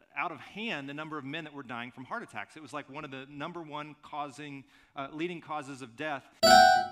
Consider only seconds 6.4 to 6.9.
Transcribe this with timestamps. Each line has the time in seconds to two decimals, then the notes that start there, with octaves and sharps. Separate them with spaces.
6.43 E5
6.47 F#5
6.50 G5